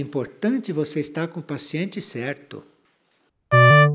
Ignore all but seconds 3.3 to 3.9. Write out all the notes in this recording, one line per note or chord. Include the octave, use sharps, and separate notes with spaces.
B2 D5
D3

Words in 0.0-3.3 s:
é importante você estar com o paciente certo.